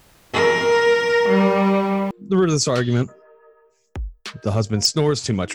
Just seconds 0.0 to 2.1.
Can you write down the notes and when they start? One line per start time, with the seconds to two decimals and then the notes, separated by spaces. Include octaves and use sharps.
0.34 A#4
1.28 G3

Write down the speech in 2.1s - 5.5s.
the root of this argument, the husband snores too much.